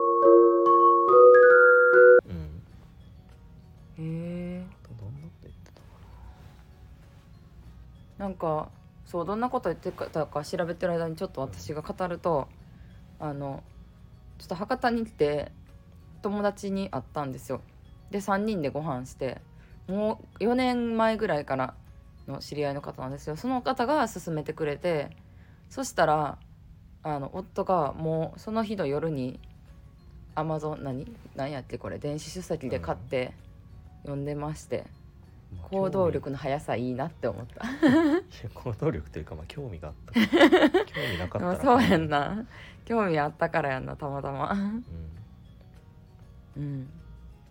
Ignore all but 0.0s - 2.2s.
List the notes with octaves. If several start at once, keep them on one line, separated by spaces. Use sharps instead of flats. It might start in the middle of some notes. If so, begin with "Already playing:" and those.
Already playing: F4 A#4 C#5 C#6
F4 A#4 C#5
C#6
F#4 B4 D#6
G#6
F#6
F6
F#4 B4 F#6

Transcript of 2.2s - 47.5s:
うん。へえどんなこと言ってなんかそうどんなこと言ってたか調べてる間にちょっと私が語ると、あのちょっと博多に来て友達に会ったんですよ。で3人でご飯して もう4年前ぐらいから の知り合いの方なんですよ。その方が勧めてくれてそしたらあの夫がもうその日の夜にアマゾン何？何やっけこれ？電子書籍で買って読んでまして、行動力の速さいいなって思った。行動力というかまあ興味があった。興味なかったでらも そうやんな。興味あったからやんなたまたま。うん。うん。